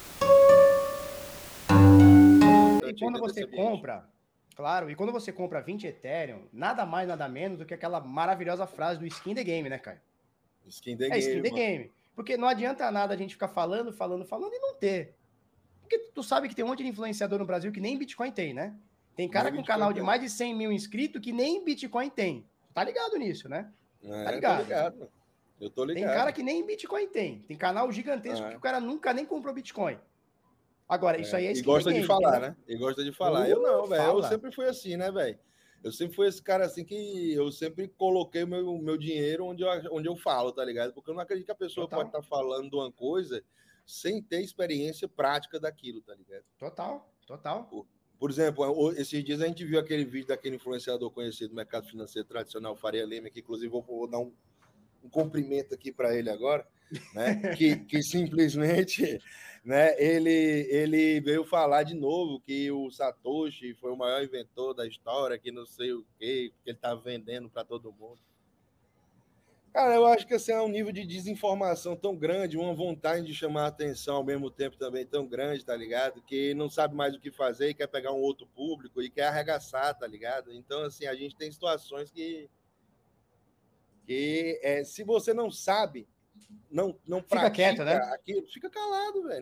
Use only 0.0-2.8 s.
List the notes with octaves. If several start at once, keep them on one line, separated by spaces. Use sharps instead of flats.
C#5
D5
G2
F#5
G#3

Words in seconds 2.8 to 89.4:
Quando, e quando você compra, claro, e quando você compra 20 Ethereum, nada mais, nada menos do que aquela maravilhosa frase do skin the game, né, Caio? Skin the é, game. Skin the game. Porque não adianta nada a gente ficar falando, falando, falando e não ter. Porque tu sabe que tem um monte de influenciador no Brasil que nem Bitcoin tem, né? Tem cara com canal de mais de 100 mil inscritos que nem Bitcoin tem. Tá ligado nisso, né? É, tá ligado? ligado. Eu tô ligado. Tem cara que nem Bitcoin tem. Tem canal gigantesco é. que o cara nunca nem comprou Bitcoin. Agora, isso aí é E gosta de falar, né? E gosta de falar. Uh, eu não, velho. Eu sempre fui assim, né, velho? Eu sempre fui esse cara assim que eu sempre coloquei o meu, meu dinheiro onde eu, onde eu falo, tá ligado? Porque eu não acredito que a pessoa Total. pode estar tá falando de uma coisa sem ter experiência prática daquilo, tá ligado? Total, total. Por, por exemplo, esses dias a gente viu aquele vídeo daquele influenciador conhecido do mercado financeiro tradicional, Faria Lima, que inclusive vou, vou dar um, um cumprimento aqui para ele agora, né? que, que simplesmente né, ele, ele veio falar de novo que o Satoshi foi o maior inventor da história, que não sei o quê, que ele está vendendo para todo mundo. Cara, eu acho que assim, é um nível de desinformação tão grande, uma vontade de chamar a atenção ao mesmo tempo também tão grande, tá ligado? Que não sabe mais o que fazer e quer pegar um outro público e quer arregaçar, tá ligado? Então, assim, a gente tem situações que. que é, se você não sabe, não, não fica quieto, né? Aquilo, fica calado, velho.